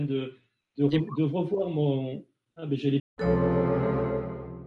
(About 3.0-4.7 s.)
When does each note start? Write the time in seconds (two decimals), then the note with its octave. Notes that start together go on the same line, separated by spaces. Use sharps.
3.19 C#2 C3 F3 A4 C#5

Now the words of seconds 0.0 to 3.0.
de, de, de revoir mon. Ah ben je l'ai